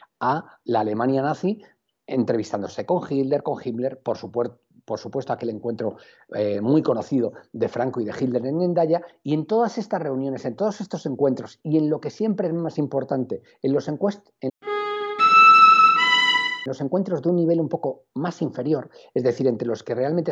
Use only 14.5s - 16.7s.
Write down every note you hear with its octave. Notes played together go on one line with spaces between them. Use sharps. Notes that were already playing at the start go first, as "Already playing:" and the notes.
G#4
E6
B5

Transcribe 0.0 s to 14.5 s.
a la Alemania nazi, entrevistándose con Hitler, con Himmler, por supuesto, por supuesto, aquel encuentro eh, muy conocido de Franco y de Hitler en Endaya, y en todas estas reuniones, en todos estos encuentros, y en lo que siempre es más importante, en los, en